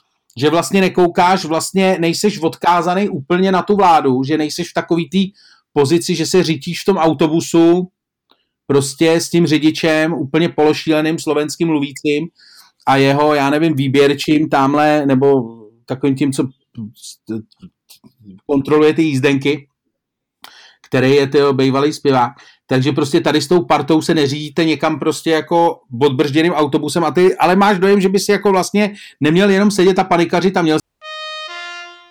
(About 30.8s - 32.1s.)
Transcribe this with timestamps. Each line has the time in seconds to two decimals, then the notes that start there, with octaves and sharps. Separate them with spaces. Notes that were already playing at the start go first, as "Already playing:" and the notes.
31.04 D#5
31.49 F4